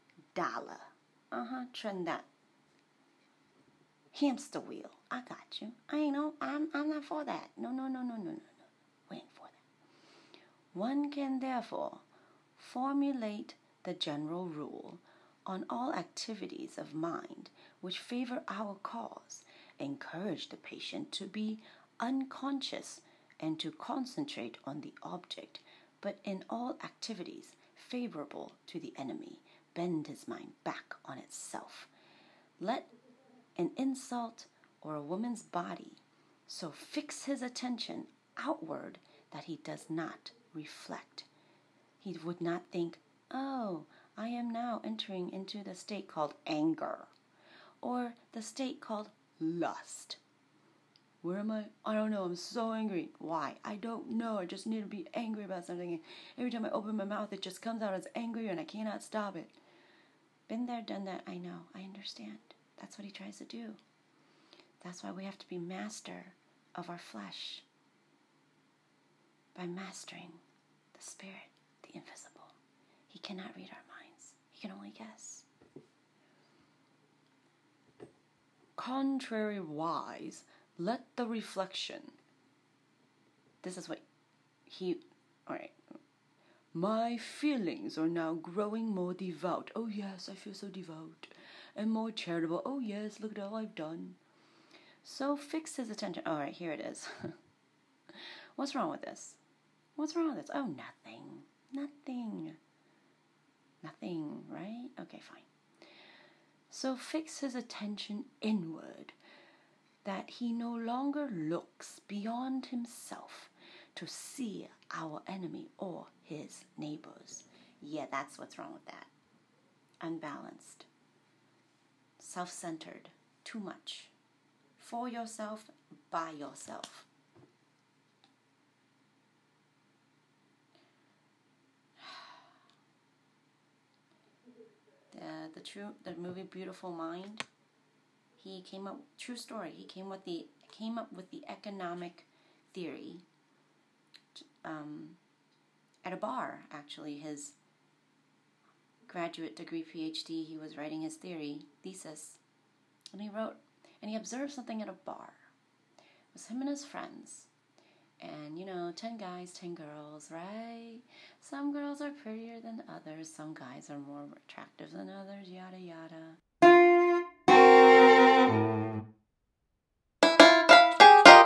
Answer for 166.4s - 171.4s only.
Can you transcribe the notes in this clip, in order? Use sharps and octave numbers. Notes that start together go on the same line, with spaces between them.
F4
C4 F#4 A#4
A2
E4
E4 F4
E4 F5 B5
G4 G#4
F4 G4 A#4 D#5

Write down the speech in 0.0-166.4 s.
dollar. Uh huh. Trend that hamster wheel. I got you. I ain't no. I'm. I'm not for that. No. No. No. No. No. No. No. We ain't for that. One can therefore formulate the general rule on all activities of mind which favor our cause, encourage the patient to be unconscious and to concentrate on the object, but in all activities favorable to the enemy, bend his mind back on itself. Let an insult or a woman's body so fix his attention outward that he does not reflect. He would not think, oh, I am now entering into the state called anger or the state called lust. Where am I? I don't know. I'm so angry. Why? I don't know. I just need to be angry about something. Every time I open my mouth, it just comes out as angry and I cannot stop it. Been there, done that. I know. I understand. That's what he tries to do. That's why we have to be master of our flesh by mastering the spirit, the invisible. He cannot read our minds, he can only guess. Contrariwise, let the reflection. This is what he. Alright. My feelings are now growing more devout. Oh, yes, I feel so devout. And more charitable. Oh, yes, look at all I've done. So fix his attention. All right, here it is. What's wrong with this? What's wrong with this? Oh, nothing. Nothing. Nothing, right? Okay, fine. So fix his attention inward, that he no longer looks beyond himself to see our enemy or his neighbors. Yeah, that's what's wrong with that. Unbalanced, self centered, too much. For yourself, by yourself. The, the true the movie Beautiful Mind. He came up true story. He came with the came up with the economic theory um, at a bar. Actually, his graduate degree PhD. He was writing his theory thesis, and he wrote and he observed something at a bar. It was him and his friends. And you know, 10 guys, 10 girls, right? Some girls are prettier than others, some guys are more attractive than others, yada yada.